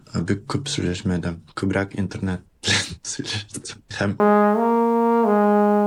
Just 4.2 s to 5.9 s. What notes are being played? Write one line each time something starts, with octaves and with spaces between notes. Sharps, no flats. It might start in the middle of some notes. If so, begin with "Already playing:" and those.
Already playing: G#3
A#3
G#3